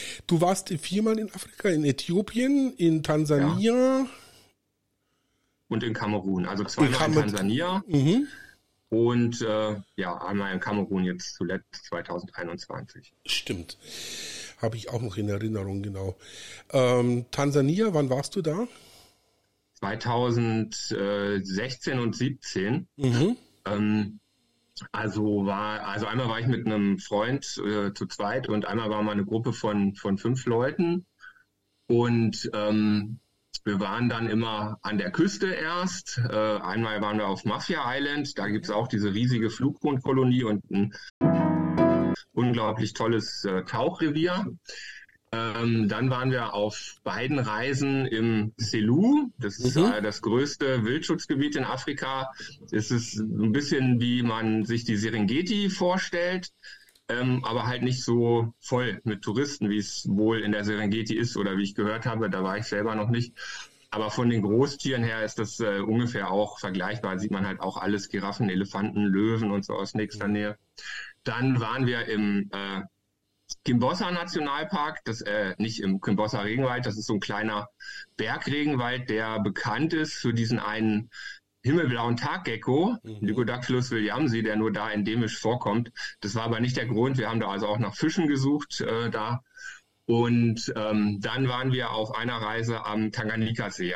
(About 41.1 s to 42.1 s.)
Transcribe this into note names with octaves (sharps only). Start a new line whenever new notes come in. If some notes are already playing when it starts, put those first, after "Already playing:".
F#2 E3 B3 E4
D#4
F#2 C#3 F#3 B3 E4